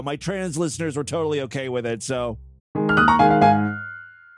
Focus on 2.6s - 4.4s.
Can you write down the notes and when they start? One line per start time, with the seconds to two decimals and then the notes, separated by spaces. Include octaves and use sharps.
2.75 D#3 G#3
2.89 F6
2.97 D#2 D#6 F#6
3.08 A#5 C#6
3.19 D#3 G#3 F5 G#5
3.30 F5
3.41 G#2 F5 G#5